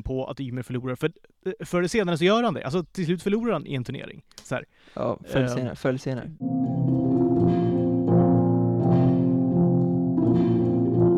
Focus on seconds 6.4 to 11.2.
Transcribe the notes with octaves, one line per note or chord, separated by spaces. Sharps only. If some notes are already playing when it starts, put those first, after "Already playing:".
Already playing: C3 E3 A#3 C4 C#4
C3 E3 C4
C4 E4
G4
C#4 F4
A#2 F3 A#3 C#4
C4
A#2 F3 C4
C3 F3
C3 F3
E4
A#2 F3 A#3 C#4
C4 E4
G4
A#2 F3 C#4 F4